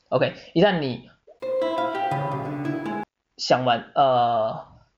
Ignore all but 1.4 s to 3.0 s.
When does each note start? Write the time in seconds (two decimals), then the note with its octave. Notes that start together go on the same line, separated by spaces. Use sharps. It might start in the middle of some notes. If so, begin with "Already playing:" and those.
1.42 C5
1.62 E4
1.78 F5
1.95 G4
2.11 C#3
2.32 B1
2.45 D3
2.65 E4
2.86 G#3